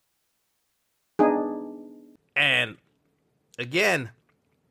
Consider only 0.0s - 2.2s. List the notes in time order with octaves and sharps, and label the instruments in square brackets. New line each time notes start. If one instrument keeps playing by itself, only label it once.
[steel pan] B3 D4 D#4 G#4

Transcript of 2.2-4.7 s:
And again,